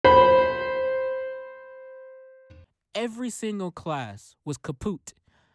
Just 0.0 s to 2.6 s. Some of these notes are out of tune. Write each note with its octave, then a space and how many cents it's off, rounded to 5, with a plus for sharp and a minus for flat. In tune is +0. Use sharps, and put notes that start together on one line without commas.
C5 +0 B5 +0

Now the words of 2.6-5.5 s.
every single class was kaput,